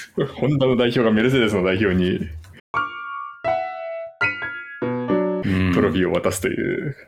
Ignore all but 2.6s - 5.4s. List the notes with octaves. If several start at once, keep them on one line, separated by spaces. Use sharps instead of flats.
C#6 D6 F6
E5 F#5
F6 B6 C#7 D#7
G#6
B2
F#3 D4